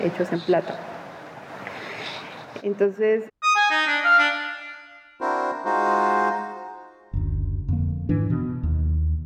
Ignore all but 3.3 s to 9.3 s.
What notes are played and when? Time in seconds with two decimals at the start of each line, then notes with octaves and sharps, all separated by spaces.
3.43 D#6
3.56 G#5
3.70 D#4
3.87 D4
4.04 F5
4.19 D4
5.21 C4 D4 E4 F#4 A#4 C5
5.65 G#3 D#4 F4 F#4 C5
7.13 F#1 D2
7.68 F2 D3 A#3
8.09 G#2 D#3 E3 D4
8.30 B2
8.63 D#2